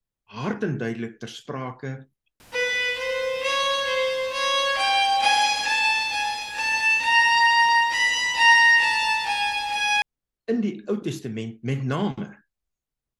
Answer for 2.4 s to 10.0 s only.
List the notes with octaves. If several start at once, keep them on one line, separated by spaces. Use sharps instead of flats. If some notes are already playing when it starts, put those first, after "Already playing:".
B4
C5
C#5
C5
C#5
G5
G#5
A5
G#5
A5
A#5
B5
A#5
A5
G#5
G#5